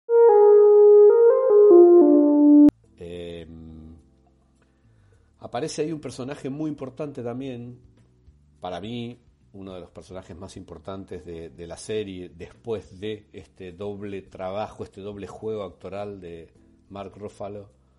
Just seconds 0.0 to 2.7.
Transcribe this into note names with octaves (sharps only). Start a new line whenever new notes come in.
A#4
G#4
A#4
C5
G#4
F4
D4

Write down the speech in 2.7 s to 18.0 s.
Em, aparece ahí un personaje muy importante también, para mí, uno de los personajes más importantes de, la serie, después de este doble trabajo, este doble juego actoral de Mark Ruffalo,